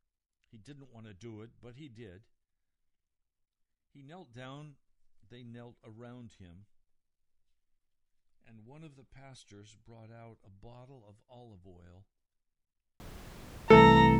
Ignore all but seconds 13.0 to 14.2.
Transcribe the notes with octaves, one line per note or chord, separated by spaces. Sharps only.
C2 E3 A3 A4 A#5